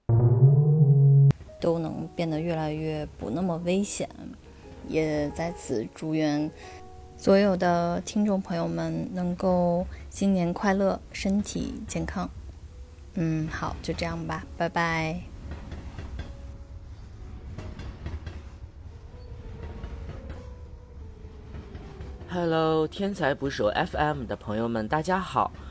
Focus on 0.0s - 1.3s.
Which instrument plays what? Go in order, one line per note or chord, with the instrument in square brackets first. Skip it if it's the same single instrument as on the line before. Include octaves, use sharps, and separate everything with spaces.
[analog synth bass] A#2
B2
C3
C#3
D3
D#3
C#3